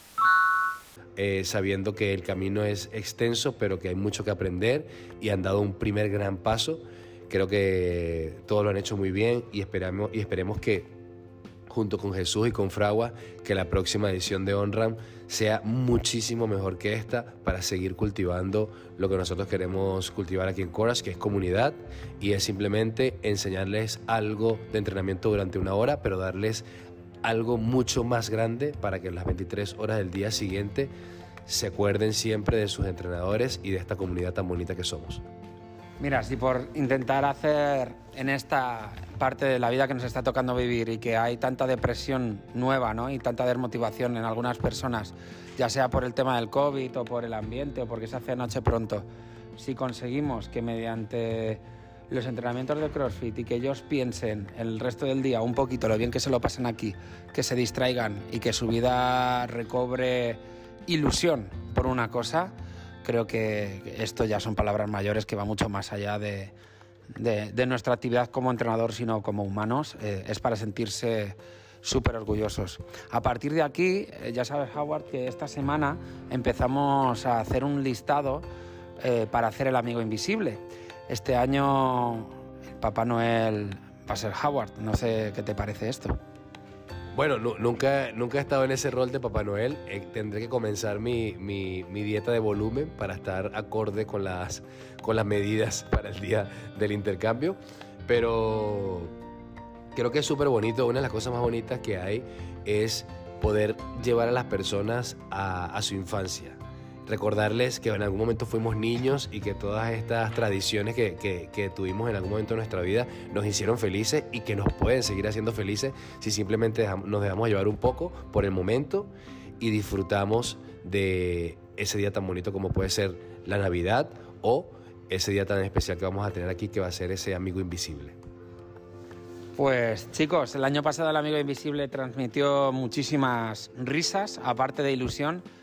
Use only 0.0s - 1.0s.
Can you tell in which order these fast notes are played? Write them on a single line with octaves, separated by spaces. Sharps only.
E6 C#6 F#6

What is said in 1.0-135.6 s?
eh, sabiendo que el camino es extenso, pero que hay mucho que aprender y han dado un primer gran paso. Creo que todos lo han hecho muy bien y esperamos, y esperemos que junto con Jesús y con Fragua, que la próxima edición de OnRAM sea muchísimo mejor que esta para seguir cultivando lo que nosotros queremos cultivar aquí en Coras, que es comunidad y es simplemente enseñarles algo de entrenamiento durante una hora, pero darles algo mucho más grande para que en las 23 horas del día siguiente se acuerden siempre de sus entrenadores y de esta comunidad tan bonita que somos. Mira, si por intentar hacer en esta parte de la vida que nos está tocando vivir y que hay tanta depresión nueva ¿no? y tanta desmotivación en algunas personas, ya sea por el tema del COVID o por el ambiente o porque se hace noche pronto, si conseguimos que mediante los entrenamientos de CrossFit y que ellos piensen el resto del día un poquito lo bien que se lo pasan aquí, que se distraigan y que su vida recobre ilusión por una cosa, creo que esto ya son palabras mayores que va mucho más allá de, nuestra actividad como entrenador, sino como humanos. Eh, es para sentirse súper orgullosos. A partir de aquí, eh, ya sabes, Howard, que esta semana empezamos a hacer un listado eh, para hacer el amigo invisible. Este año Papá Noel va a ser Howard. No sé qué te parece esto. Bueno, nunca, nunca he estado en ese rol de Papá Noel. Eh, tendré que comenzar mi, dieta de volumen para estar acorde con las, con las medidas para el día del intercambio. Pero creo que es súper bonito. Una de las cosas más bonitas que hay es poder llevar a las personas a su infancia recordarles que en algún momento fuimos niños y que todas estas tradiciones que, tuvimos en algún momento de nuestra vida nos hicieron felices y que nos pueden seguir haciendo felices si simplemente nos dejamos llevar un poco por el momento y disfrutamos de ese día tan bonito como puede ser la Navidad o ese día tan especial que vamos a tener aquí que va a ser ese amigo invisible. Pues chicos, el año pasado el amigo invisible transmitió muchísimas risas, aparte de ilusión